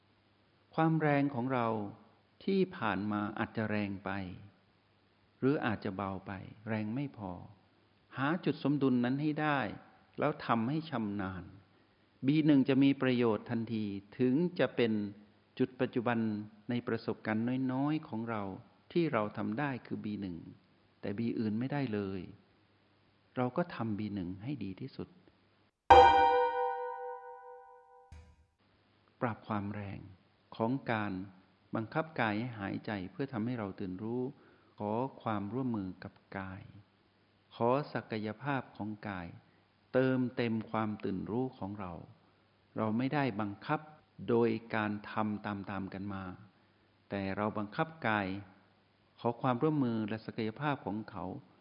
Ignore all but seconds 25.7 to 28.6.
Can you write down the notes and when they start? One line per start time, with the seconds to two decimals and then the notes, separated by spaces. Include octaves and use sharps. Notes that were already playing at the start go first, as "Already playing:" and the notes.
25.90 B4 G5 A#5